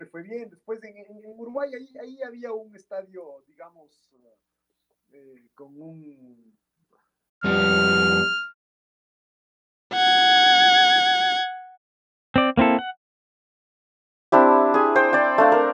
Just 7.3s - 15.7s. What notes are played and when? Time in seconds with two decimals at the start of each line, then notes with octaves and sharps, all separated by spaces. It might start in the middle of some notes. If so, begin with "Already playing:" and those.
7.44 F2 G3 B3 F6
9.94 F#5 G#6
12.36 C4 D5
12.57 A#3 C4 E4 A4
12.79 F#5
14.32 C4 D4 E4 G4
14.74 G#4 G#5
14.96 C5 G5
15.13 D5 G5
15.38 A3 D4 F5
15.52 A#4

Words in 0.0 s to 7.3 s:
le fue bien. Después en, en, en Uruguay, ahí, ahí, había un estadio, digamos, eh, con un